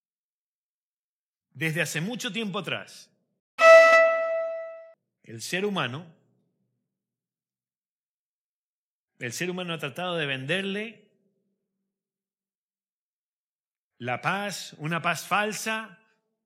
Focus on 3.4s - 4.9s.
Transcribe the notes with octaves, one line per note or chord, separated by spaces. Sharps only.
E5